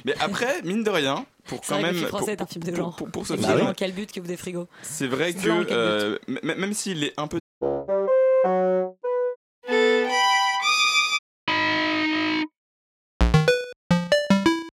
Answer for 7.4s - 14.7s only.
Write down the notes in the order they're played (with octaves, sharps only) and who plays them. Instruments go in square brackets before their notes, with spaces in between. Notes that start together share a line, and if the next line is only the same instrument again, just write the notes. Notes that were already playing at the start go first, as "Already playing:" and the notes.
[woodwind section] C#2
G3
C5
F#3
B4
[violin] B3 A4
G5 B5
D6 D#6
[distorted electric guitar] D#4 B5
[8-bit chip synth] A#1
D#3
B4
F3
D5
G3
E4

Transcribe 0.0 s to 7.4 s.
Mais après, mine de rien, pour C'est quand vrai que le même. film français pour- est un film de pour- genre. Pour, pour ce Bah film, oui. Quel but que vous des frigos C'est vrai que euh, même s'il est un peu